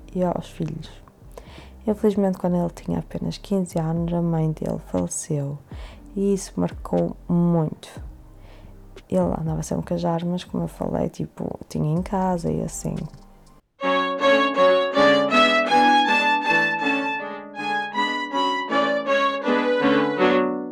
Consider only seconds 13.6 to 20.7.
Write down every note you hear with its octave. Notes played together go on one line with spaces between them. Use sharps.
F#3 C#4 C#5
D3 A3 C#4 C#5
F#3 C#4 C#5
D3 G#3 C#4 D5
G#3 B3 D4 E5
E3 B3 D4 G#5
G#3 B3 D4 A5
E3 A3 D4 A5
D3 A3 C#4 A5
G#3 D4
D3 G#3 D4 G#5
G#3 B3 D4 B5
F#3 C#4 B5
E3 A3 C#4 D5
G#3 C#4 C#5
G#3 B3 D4 B4
D3 A3 C#4
F#3 B3 D4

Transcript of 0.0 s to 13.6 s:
e aos filhos. Infelizmente, quando ele tinha apenas 15 anos, a mãe dele faleceu e isso marcou muito. Ele andava sempre com as armas, como eu falei, tipo, tinha em casa e assim.